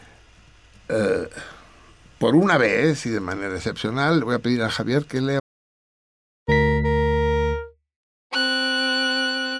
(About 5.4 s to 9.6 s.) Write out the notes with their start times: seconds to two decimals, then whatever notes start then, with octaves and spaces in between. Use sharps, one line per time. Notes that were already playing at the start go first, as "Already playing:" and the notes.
6.48 D2 A#4 B6
6.84 A#4
8.33 C4 F#6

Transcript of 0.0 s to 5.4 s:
Eh, por una vez y de manera excepcional, le voy a pedir a Javier que lea